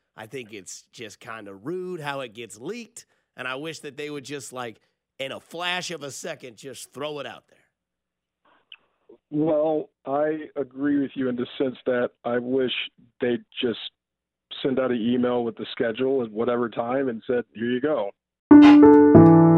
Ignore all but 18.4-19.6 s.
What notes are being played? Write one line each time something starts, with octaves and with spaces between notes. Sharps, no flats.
D4
A4
E3